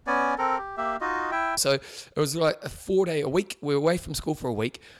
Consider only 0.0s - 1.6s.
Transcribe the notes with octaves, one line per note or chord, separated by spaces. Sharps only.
B3 C#4 D5 G#5
C4 A4 A#4
G4
A#3 G4 E5
D#4 F4 F#4 D#5
E4 E5 G5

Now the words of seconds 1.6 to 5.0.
So it was like a four day a week. We were away from school for a week,